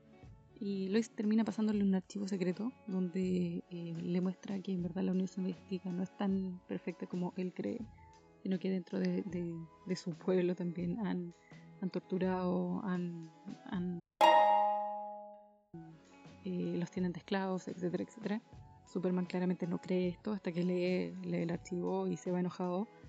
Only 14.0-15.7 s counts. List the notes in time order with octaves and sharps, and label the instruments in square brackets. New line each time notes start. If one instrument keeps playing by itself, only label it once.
[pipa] G#3 A#5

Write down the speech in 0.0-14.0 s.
Y Lois termina pasándole un archivo secreto donde eh, le muestra que en verdad la Unión Soviética no es tan perfecta como él cree, sino que dentro de, su pueblo también han, han torturado, han,